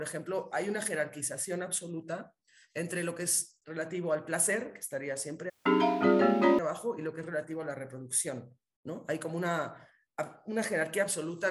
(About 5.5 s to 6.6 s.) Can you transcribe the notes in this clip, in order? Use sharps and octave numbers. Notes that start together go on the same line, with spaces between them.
F#3 C4 D4 D#4 G4 G#4
E5 F5 A#5 B5
G3 C4 F4 G#4 D5
G#3 A#3 G4 C#5
C#4 F4 C#5 D5 A#5 B5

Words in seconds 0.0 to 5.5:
ejemplo, hay una jerarquización absoluta entre lo que es relativo al placer, que estaría siempre